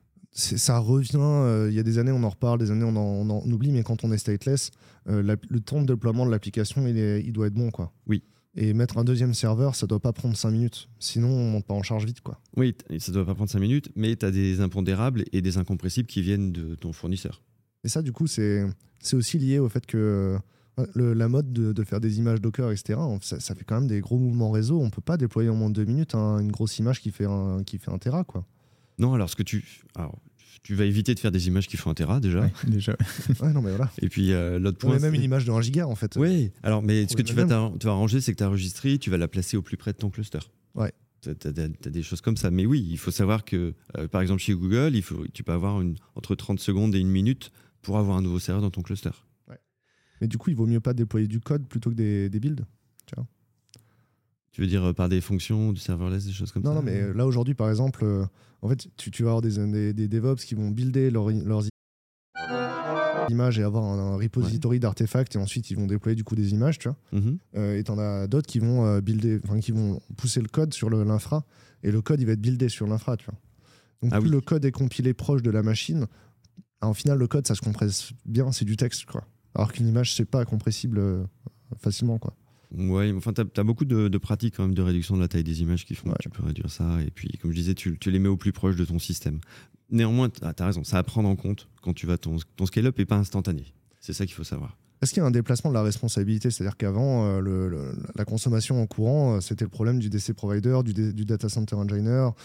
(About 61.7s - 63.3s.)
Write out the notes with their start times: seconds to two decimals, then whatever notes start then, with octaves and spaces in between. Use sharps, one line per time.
62.36 E2 G5 F#6
62.48 C3 B3 F6
62.67 C4 E4
62.82 D#3 E3 E4
62.94 D#4 D6
63.13 D3 D#3 F3 G#3 A#3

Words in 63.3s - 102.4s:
images et avoir un, un repository d'artefacts et ensuite ils vont déployer du coup des images, tu vois. Mhm. Euh, et t'en as d'autres qui vont euh, builder, qui vont pousser le code sur l'infra et le code il va être buildé sur l'infra, tu vois. Donc Ah plus oui. le code est compilé proche de la machine, en final le code ça se compresse bien, c'est du texte, quoi. Alors qu'une image c'est pas compressible facilement, quoi. Ouais, enfin, tu as, beaucoup de, de pratiques quand même de réduction de la taille des images qui font Ouais. que tu peux réduire ça. Et puis, comme je disais, tu, tu les mets au plus proche de ton système. Néanmoins, tu as raison, ça à prendre en compte quand tu vas ton, ton scale-up est pas instantané. C'est ça qu'il faut savoir. Est-ce qu'il y a un déplacement de la responsabilité? C'est-à-dire qu'avant, euh, le- le- la consommation en courant, euh, c'était le problème du DC provider, du, data center engineer.